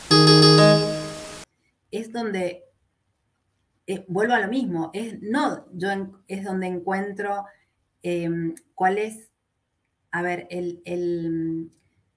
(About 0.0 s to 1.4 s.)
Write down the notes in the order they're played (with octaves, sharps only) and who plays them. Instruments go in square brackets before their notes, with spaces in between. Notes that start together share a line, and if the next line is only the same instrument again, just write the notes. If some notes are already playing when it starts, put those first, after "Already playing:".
[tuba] D#3 [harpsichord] G#4
[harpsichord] G#4
G#4
G#3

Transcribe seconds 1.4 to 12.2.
es donde, eh, vuelvo a lo mismo, es, no, yo es donde encuentro em, cuál es, a ver, el,